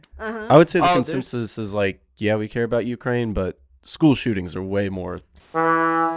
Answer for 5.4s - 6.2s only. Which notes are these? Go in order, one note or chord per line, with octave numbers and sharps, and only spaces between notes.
E3